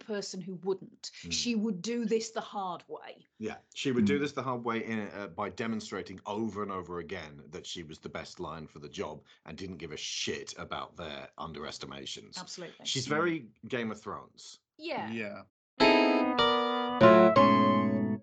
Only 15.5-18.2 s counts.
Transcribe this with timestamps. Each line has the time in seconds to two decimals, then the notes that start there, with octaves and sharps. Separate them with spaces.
15.80 B3 C4 D#4 E4 G#4 A4
16.39 A#4 D5
17.01 A2 F#3 F4 E5
17.36 G#2 B2 A3 C#4 C#5 C6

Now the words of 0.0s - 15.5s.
person who wouldn't. Mm. She would do this the hard way. Yeah, she would do Hmm. this the hard way in, uh, by demonstrating over and over again that she was the best line for the job and didn't give a shit about their underestimations. Absolutely. She's very Game of Thrones. yeah, Yeah.